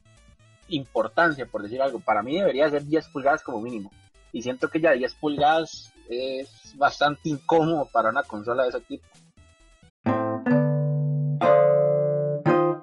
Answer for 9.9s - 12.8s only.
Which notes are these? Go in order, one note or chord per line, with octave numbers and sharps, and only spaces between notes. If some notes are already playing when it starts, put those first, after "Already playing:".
A2 C4
D3 B3
D3 F3 C5 D#5 F5
D#3 F4 C5 D#5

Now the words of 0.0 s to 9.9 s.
importancia, por decir algo, para mí debería ser 10 pulgadas como mínimo. Y siento que ya 10 pulgadas es bastante incómodo para una consola de ese tipo.